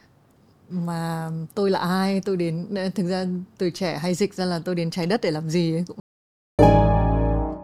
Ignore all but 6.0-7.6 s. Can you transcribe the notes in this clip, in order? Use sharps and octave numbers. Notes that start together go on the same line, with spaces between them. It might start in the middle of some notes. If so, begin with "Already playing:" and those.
A1 F#2 D#3 G#3 D5 G#5